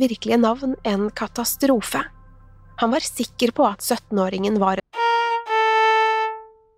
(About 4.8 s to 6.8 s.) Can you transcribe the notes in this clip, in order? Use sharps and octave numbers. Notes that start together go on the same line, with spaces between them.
A#4
A4